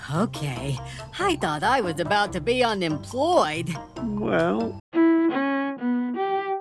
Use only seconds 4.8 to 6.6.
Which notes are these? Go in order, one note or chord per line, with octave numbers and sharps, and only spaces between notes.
E4
C#4
B3
G4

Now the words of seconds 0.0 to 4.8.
okay. I thought I was about to be unemployed. Well,